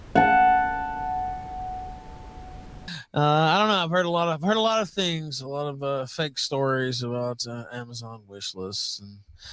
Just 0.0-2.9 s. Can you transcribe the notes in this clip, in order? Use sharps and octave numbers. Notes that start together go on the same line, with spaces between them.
F#5 A5